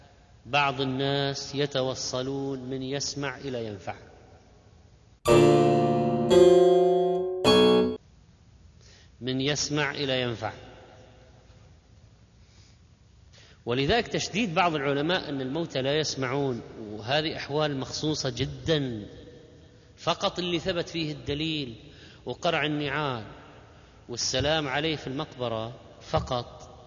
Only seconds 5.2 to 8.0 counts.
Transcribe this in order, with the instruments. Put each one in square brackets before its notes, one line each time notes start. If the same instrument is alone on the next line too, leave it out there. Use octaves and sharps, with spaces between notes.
[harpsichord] D2 A#2 D6
[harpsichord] F3 [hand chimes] F#4 C#5
[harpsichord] B1 G#5 C#6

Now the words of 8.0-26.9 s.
من يسمع إلى ينفع. ولذلك تشديد بعض العلماء أن الموتى لا يسمعون وهذه أحوال مخصوصة جدا. فقط اللي ثبت فيه الدليل وقرع النعال والسلام عليه في المقبرة فقط